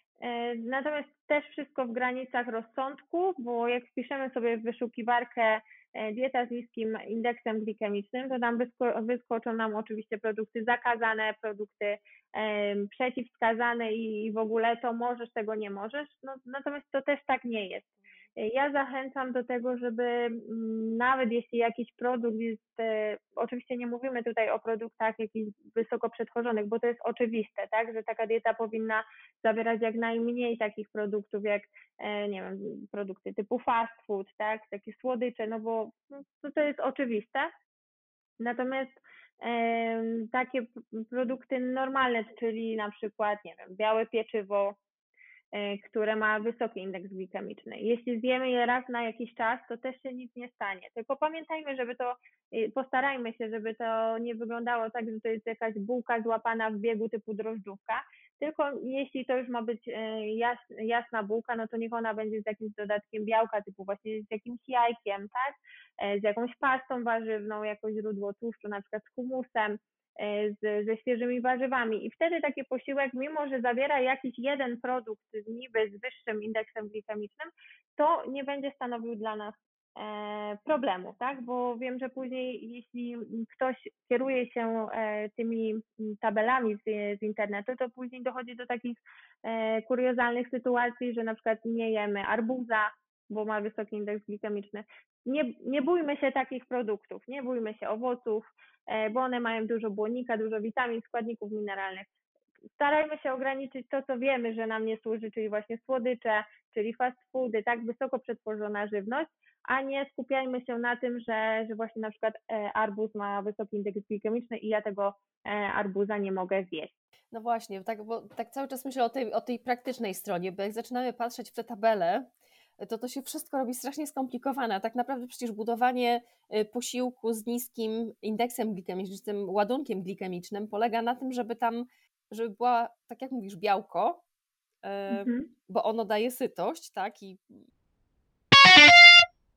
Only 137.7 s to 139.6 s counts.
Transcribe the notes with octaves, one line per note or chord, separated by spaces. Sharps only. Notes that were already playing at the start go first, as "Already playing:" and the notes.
C#5
F#4
D4
F5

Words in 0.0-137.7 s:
E, natomiast też wszystko w granicach rozsądku, bo jak wpiszemy sobie w wyszukiwarkę e, dieta z niskim indeksem glikemicznym, to tam wysko wyskoczą nam oczywiście produkty zakazane, produkty um, przeciwwskazane i w ogóle to możesz, tego nie możesz. No, natomiast to też tak nie jest. Ja zachęcam do tego, żeby mm, nawet jeśli jakiś produkt jest, e, oczywiście nie mówimy tutaj o produktach jakichś wysoko przetworzonych, bo to jest oczywiste, tak, że taka dieta powinna zawierać jak najmniej takich produktów, jak, e, nie wiem, produkty typu fast food, tak, takie słodycze, no bo no, to, jest oczywiste. Natomiast e, takie produkty normalne, czyli na przykład, nie wiem, białe pieczywo, które ma wysoki indeks glikemiczny. Jeśli zjemy je raz na jakiś czas, to też się nic nie stanie. Tylko pamiętajmy, żeby to, e, postarajmy się, żeby to nie wyglądało tak, że to jest jakaś bułka złapana w biegu typu drożdżówka, tylko jeśli to już ma być e, jasna bułka, no to niech ona będzie z jakimś dodatkiem białka, typu właśnie z jakimś jajkiem, tak? Z jakąś pastą warzywną, jako źródło tłuszczu, na przykład z humusem, E, z, ze świeżymi warzywami. I wtedy taki posiłek, mimo że zawiera jakiś jeden produkt niby z wyższym indeksem glikemicznym, to nie będzie stanowił dla nas e, problemu, tak? Bo wiem, że później, jeśli ktoś kieruje się e, tymi tabelami z, z internetu, to później dochodzi do takich kuriozalnych sytuacji, że na przykład nie jemy arbuza, bo ma wysoki indeks glikemiczny. Nie, nie bójmy się takich produktów, nie bójmy się owoców, E, bo one mają dużo błonnika, dużo witamin, składników mineralnych. Starajmy się ograniczyć to, co wiemy, że nam nie służy, czyli właśnie słodycze, czyli fast foody, tak wysoko przetworzona żywność, a nie skupiajmy się na tym, że, że właśnie na przykład e, arbuz ma wysoki indeks glikemiczny i ja tego e, arbuza nie mogę zjeść. No właśnie, tak, bo tak cały czas myślę o tej, o tej praktycznej stronie, bo jak zaczynamy patrzeć w te tabele, to to się wszystko robi strasznie skomplikowane. A tak naprawdę przecież budowanie y, posiłku z niskim indeksem glikemicznym, z tym ładunkiem glikemicznym polega na tym, żeby tam, żeby była, tak jak mówisz, białko, y, mhm. bo ono daje sytość, tak, i